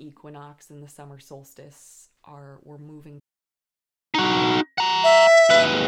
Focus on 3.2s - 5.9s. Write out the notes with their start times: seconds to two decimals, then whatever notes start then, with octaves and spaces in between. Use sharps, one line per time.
4.15 D#4 F#4
4.78 F#5 A#5
5.04 E5
5.50 D#2 B4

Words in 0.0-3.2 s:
equinox and the summer solstice are we're moving